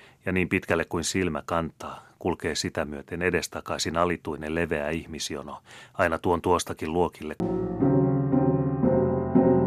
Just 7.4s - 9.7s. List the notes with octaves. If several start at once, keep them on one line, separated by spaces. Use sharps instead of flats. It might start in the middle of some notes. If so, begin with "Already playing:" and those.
Already playing: A#1 A2 F#3
D#2 C#3 F#3 C4
D#2 C#3 F#3 C4
F1 F2 C3 F#3 C4
F1 F2 C3 F#3 C4